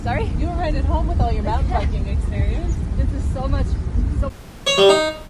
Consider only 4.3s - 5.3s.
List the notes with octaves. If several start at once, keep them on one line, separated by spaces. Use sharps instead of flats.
C#5
G3
D#4